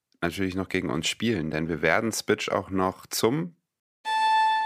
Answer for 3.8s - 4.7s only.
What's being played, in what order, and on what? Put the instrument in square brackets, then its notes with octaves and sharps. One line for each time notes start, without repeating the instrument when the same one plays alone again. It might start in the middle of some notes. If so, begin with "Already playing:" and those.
[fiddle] A5